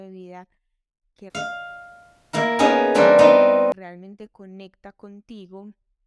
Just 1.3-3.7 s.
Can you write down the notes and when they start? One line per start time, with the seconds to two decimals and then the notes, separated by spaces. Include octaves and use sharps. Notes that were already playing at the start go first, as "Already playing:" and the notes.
1.35 F5
2.33 A#3 E4 A#4
2.59 A#3 B3 C#4 D#4 G#4 A#4
2.95 E3 G3 A#3 C4 D4 F#4
3.19 B3 C4 D#4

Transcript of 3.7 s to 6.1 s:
realmente conecta contigo,